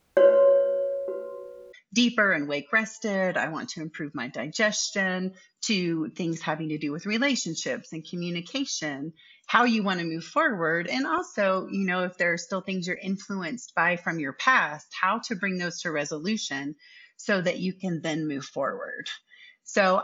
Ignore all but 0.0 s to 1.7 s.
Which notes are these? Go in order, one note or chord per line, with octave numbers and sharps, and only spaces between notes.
F#4 B4 C#5
F#4 B4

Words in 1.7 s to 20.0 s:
deeper and wake rested. I want to improve my digestion to things having to do with relationships and communication, how you want to move forward. And also, you know, if there are still things you're influenced by from your past, how to bring those to resolution so that you can then move forward. So